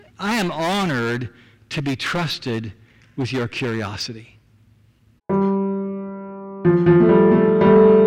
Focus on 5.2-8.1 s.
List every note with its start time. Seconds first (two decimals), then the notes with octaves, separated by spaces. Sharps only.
5.29 G3
6.65 F3
6.86 F3
7.00 A3
7.09 G3
7.31 A3
7.61 G3
7.65 A3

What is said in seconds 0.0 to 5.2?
I am honored to be trusted with your curiosity.